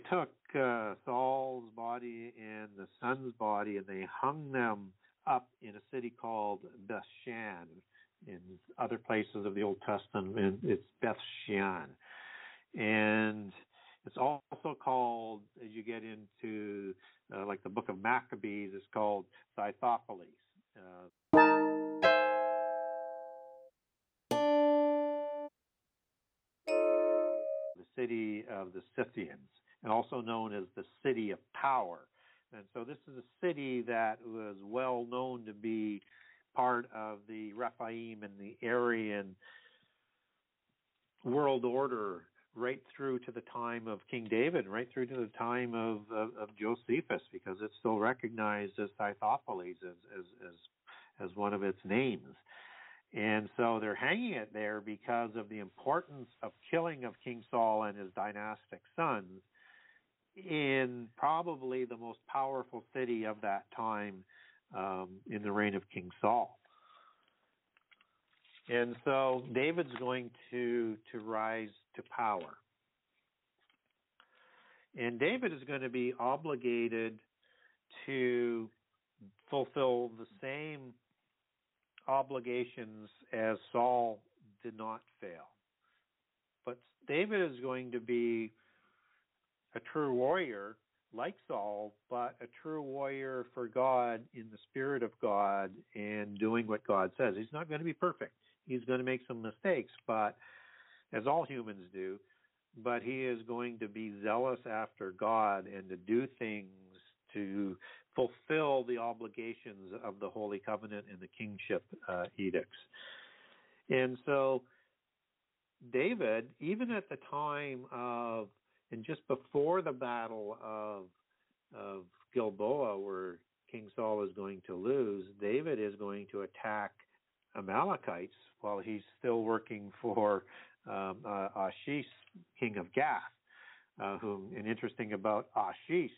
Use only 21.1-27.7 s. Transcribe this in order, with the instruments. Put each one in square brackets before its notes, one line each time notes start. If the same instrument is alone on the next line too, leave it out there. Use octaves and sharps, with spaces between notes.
[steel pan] D#4 A#4 A5
[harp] C5 E5 G#5
[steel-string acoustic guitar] D4
[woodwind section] D#4 F4 A4 [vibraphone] C#5 D#5